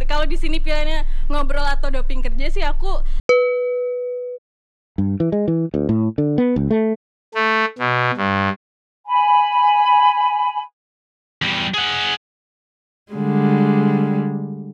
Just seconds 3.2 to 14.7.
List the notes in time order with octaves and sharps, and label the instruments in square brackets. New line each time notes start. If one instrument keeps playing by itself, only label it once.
[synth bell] B4
[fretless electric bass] G2
E3
G#3
E3
D2
A2
D3
B3
C#2
A3
[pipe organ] A3
B2
G2
[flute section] G#5 B5
[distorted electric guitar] E2 G3
G#4 F#5
[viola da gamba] D3 G3 G#3